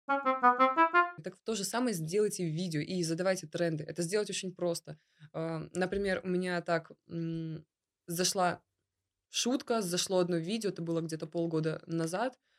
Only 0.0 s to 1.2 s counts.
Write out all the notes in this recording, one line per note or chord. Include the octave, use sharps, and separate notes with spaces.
C#4
C4
B3
C4
E4
F4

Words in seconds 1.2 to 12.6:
Так то же самое сделайте в видео и задавайте тренды. Это сделать очень просто. Например, у меня так зашла шутка, зашло одно видео, это было где-то полгода назад,